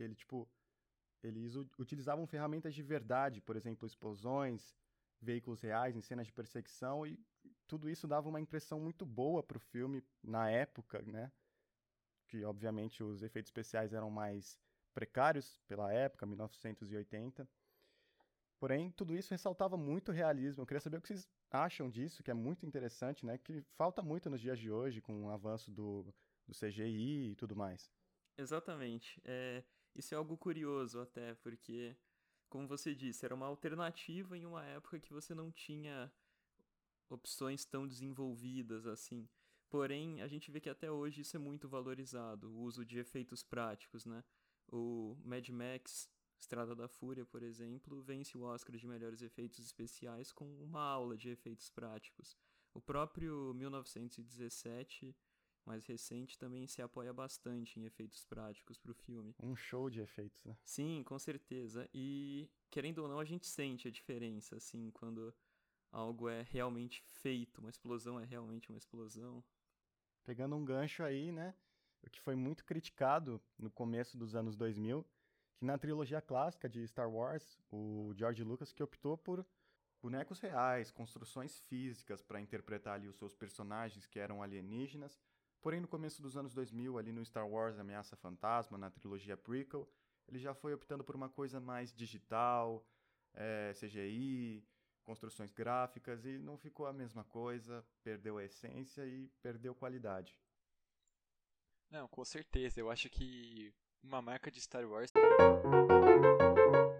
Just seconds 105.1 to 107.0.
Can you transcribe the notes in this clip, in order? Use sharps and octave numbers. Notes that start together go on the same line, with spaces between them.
A4
A#4
C5
F2 A#4 C#5
C#3
F#4 A#4
F2 F#4 A#4
F#4
F4 A4
C#3
A4 C5
F2 A#4 C#5
A4 C5
C#3
A#4 C#5